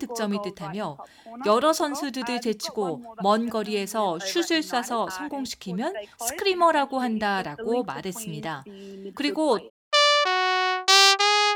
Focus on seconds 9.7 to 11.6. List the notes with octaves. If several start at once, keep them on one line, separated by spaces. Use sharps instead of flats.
D5
F#4
G4
G#4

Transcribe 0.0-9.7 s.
득점이 뜻하며 여러 선수들을 제치고 먼 거리에서 슛을 쏴서 성공시키면 스크리머라고 한다라고 말했습니다. 그리고